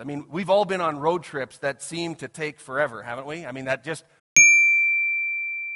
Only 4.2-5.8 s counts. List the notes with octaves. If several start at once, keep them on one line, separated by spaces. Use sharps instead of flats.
D7